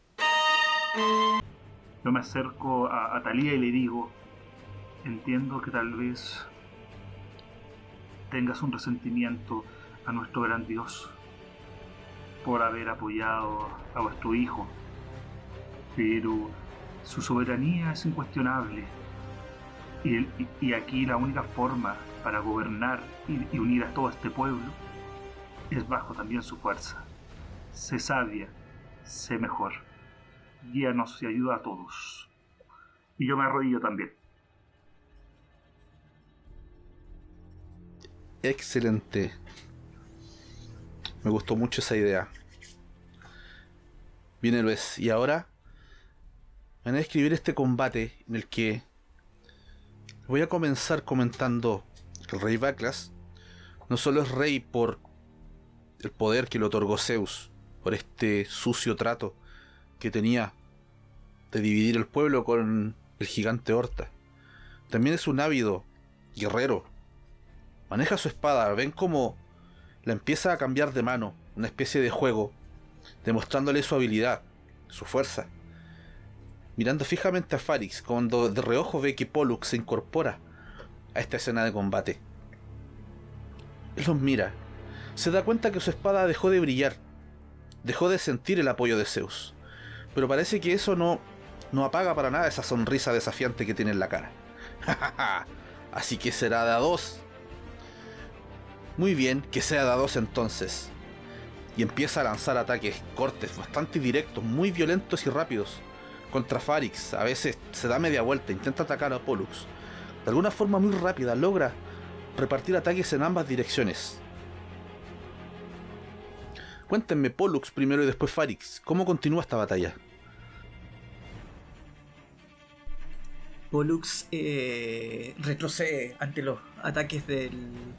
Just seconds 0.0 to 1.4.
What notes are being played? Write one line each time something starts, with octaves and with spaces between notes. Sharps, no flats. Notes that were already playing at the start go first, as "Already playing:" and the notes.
D#5 A#5
A3 C6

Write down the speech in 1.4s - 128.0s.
Yo me acerco a, a Talía y le digo, entiendo que tal vez tengas un resentimiento a nuestro gran Dios por haber apoyado a vuestro hijo, pero su soberanía es incuestionable. Y, y- aquí la única forma para gobernar y, y unir a todo este pueblo es bajo también su fuerza. Sé sabia, sé mejor. Guíanos y ayuda a todos. Y yo me arrodillo también. Excelente. Me gustó mucho esa idea. Bien, héroes. Y ahora van a describir este combate en el que voy a comenzar comentando que el rey Baklas no solo es rey por el poder que le otorgó Zeus, por este sucio trato que tenía de dividir el pueblo con el gigante Horta. También es un ávido guerrero. Maneja su espada, ven cómo la empieza a cambiar de mano, una especie de juego, demostrándole su habilidad, su fuerza. Mirando fijamente a Farix, cuando de reojo ve que Pollux se incorpora a esta escena de combate. Él los mira, se da cuenta que su espada dejó de brillar, dejó de sentir el apoyo de Zeus, pero parece que eso no, no apaga para nada esa sonrisa desafiante que tiene en la cara. Así que será de a dos. Muy bien, que sea de a dos entonces. Y empieza a lanzar ataques, cortes bastante directos, muy violentos y rápidos. Contra Farix, a veces se da media vuelta, intenta atacar a Pollux. De alguna forma muy rápida, logra repartir ataques en ambas direcciones. Cuéntenme, Pollux primero y después Farix, ¿cómo continúa esta batalla? Pollux eh, retrocede ante los ataques del-